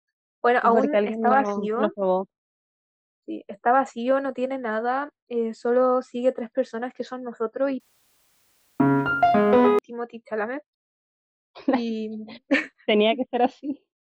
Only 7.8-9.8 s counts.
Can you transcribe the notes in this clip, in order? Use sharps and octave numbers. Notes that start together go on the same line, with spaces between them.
C#3
F6
F5
G#3
B3
G#4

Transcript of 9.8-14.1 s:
Timothy Chalamet. Y Tenía que ser así.